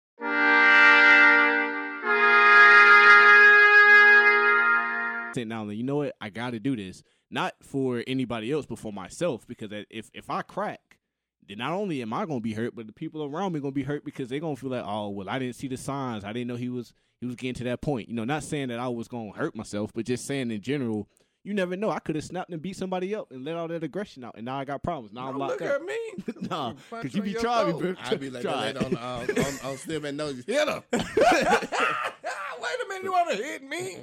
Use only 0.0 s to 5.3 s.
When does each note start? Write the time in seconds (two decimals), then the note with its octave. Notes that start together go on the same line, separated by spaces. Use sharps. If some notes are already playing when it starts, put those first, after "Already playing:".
0.21 A#3 D4 G4 A#4
2.03 A#3 F4 G#4
3.85 A#3 F4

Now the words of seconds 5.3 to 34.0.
sitting down and, you know what, I got to do this. Not for anybody else, but for myself. Because if if I crack, then not only am I going to be hurt, but the people around me going to be hurt because they're going to feel like, oh, well, I didn't see the signs. I didn't know he was he was getting to that point. You know, not saying that I was going to hurt myself, but just saying in general, you never know. I could have snapped and beat somebody up and let all that aggression out, and now I got problems. Now I'm Don't locked look up. at me. nah, Punch because you on be your trying bro. I'd be like Try. that uh, on, on, on, on Slim and Nose. Hit her. Ah, wait a minute, you want to hit me?